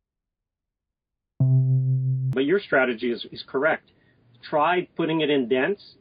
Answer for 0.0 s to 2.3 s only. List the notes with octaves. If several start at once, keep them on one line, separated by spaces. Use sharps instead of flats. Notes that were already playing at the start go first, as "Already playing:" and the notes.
C3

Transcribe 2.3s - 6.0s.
But your strategy is, is correct. Try putting it in dense.